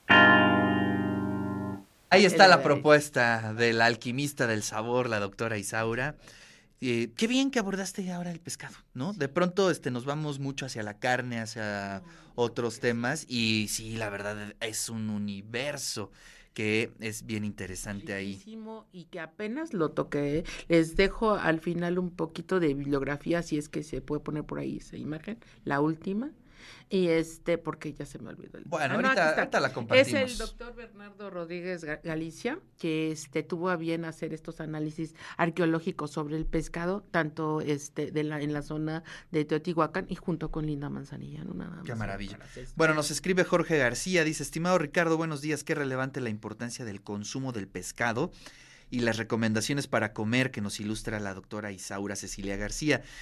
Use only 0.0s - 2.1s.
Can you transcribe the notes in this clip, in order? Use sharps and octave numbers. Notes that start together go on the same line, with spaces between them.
G2 B2 G#3 D#4 F4